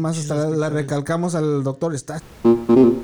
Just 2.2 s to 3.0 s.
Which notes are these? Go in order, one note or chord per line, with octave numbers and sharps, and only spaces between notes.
A#2
A#2
C3
A#2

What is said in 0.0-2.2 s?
más, hasta la, recalcamos al doctor. ¿Está